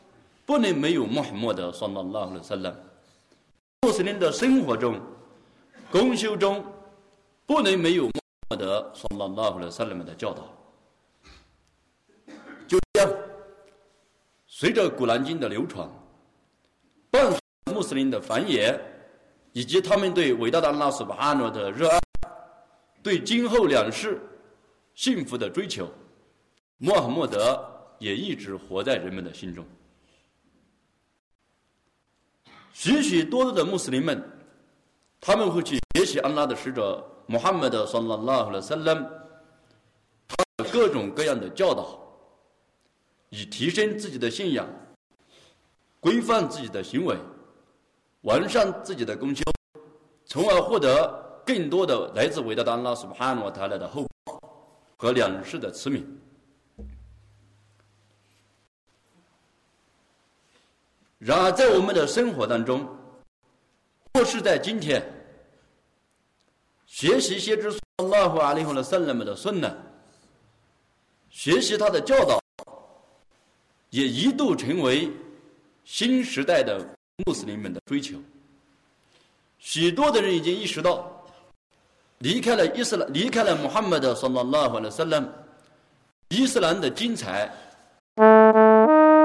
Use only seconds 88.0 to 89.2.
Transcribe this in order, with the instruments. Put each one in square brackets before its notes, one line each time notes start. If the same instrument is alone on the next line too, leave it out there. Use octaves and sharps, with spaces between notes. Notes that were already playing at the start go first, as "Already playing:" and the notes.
[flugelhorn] A3
A3
D#4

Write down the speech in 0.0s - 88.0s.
不能没有穆罕默德（算拉拉的圣人）。穆斯林的生活中、公修中不能没有穆罕默德（算拉拉的圣人）们的教导。就这样，随着《古兰经》的流传。伴随穆斯林的繁衍，以及他们对伟大的拉斯巴阿诺的热爱，对今后两世幸福的追求，穆罕默德也一直活在人们的心中。许许多多的穆斯林们，他们会去学习安拉的使者穆罕默德（圣拉拉和圣拉）他的各种各样的教导，以提升自己的信仰。规范自己的行为，完善自己的功修，从而获得更多的来自伟大的安拉苏巴努他来的后和两世的慈悯。然而，在我们的生活当中，或是在今天，学习先知阿拉和阿里和的圣人们的顺呢，学习他的教导，也一度成为。新时代的穆斯林们的追求，许多的人已经意识到，离开了伊斯兰，离开了穆罕默德（sallallahu alaihi wasallam），伊斯兰的精彩